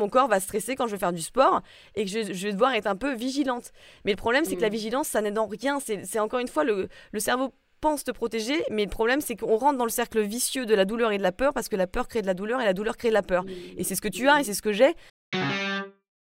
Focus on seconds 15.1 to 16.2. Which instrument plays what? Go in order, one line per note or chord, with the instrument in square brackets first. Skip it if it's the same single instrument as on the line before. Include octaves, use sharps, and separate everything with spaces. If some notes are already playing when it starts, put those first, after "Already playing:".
[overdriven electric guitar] F#3
C#3
G3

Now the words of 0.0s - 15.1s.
mon corps va stresser quand je vais faire du sport, et que je, je vais devoir être un peu vigilante. Mais le problème, c'est que la mm. vigilance, ça n'aide en rien. C'est encore une fois le, le cerveau pense te protéger, mais le problème c'est qu'on rentre dans le cercle vicieux de la douleur et de la peur parce que la peur crée de la douleur et la douleur crée de la peur. Et c'est ce que tu as et c'est ce que j'ai,